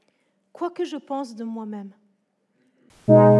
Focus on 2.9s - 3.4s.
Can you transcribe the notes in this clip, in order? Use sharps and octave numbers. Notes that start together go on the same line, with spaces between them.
B2 G#3 D#4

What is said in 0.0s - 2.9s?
Quoi que je pense de moi-même,